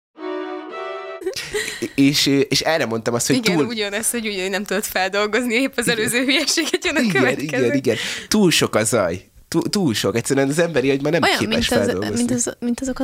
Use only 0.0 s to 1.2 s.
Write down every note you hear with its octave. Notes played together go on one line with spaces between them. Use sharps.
D#4 E4 F#4 D5
F#4 G4 A#4 D5 E5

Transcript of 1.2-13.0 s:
És, és erre mondtam azt, hogy Igen, túl... ugyanez, hogy úgy nem tudod feldolgozni, épp az előző hülyeséget jön a igen, következő. igen, igen. Túl sok a zaj. Túl, túl sok. Egyszerűen az emberi agy már nem Olyan, képes mint, az, mint, az, mint azok a